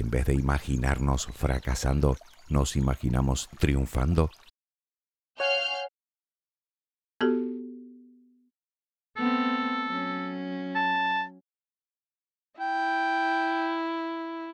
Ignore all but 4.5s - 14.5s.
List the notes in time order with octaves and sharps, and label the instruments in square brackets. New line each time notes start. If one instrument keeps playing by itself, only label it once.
[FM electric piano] C#5 F#5 G#5 [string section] F5 F6 G6
[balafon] B3 F#4 G4 A4
[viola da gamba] A3 B3 C4 [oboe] A4
[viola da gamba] F#3 C#4
[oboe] A5
[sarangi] E4 [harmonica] G5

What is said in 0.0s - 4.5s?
en vez de imaginarnos fracasando, nos imaginamos triunfando,